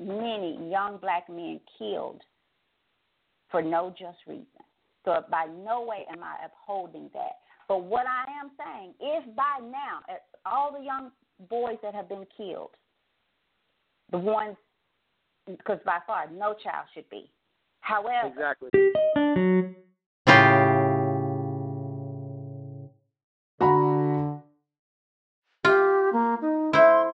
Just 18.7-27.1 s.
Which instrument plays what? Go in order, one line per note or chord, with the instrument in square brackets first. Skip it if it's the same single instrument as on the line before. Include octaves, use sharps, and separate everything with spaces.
[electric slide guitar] G4
D#5
D4
F#3
[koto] A2 C#3 F4 G4
[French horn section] D3 [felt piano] F#4 A#5 B5
[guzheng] F4 [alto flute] G4
[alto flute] A#3
D#4
[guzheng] E4 C5 [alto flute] C6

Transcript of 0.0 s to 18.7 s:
many young black men killed for no just reason. So by no way am I upholding that. But what I am saying, if by now all the young boys that have been killed, the ones, because by far no child should be. However, Exactly.